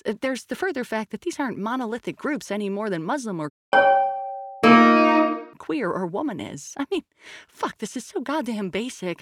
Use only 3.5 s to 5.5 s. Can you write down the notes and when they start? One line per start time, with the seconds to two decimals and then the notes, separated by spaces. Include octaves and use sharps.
3.73 C#5 G5
4.63 A#3 D#4 F4 A#4 D#5 F5